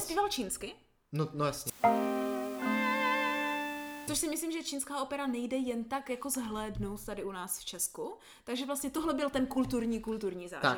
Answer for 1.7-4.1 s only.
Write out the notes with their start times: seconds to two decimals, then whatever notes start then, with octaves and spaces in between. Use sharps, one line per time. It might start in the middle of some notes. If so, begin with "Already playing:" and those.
1.84 A3 C4 G4 A#4 D#5 F5 A#5
2.62 A3 C4 D4 C5 A5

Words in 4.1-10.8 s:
což si myslím, že čínská opera nejde jen tak jako zhlédnout tady u nás v Česku. Takže vlastně tohle byl ten kulturní, kulturní zážitek.